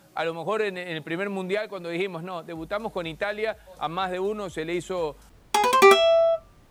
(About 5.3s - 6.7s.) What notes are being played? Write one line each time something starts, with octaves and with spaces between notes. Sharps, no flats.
G#4
B4
C5
G4
E5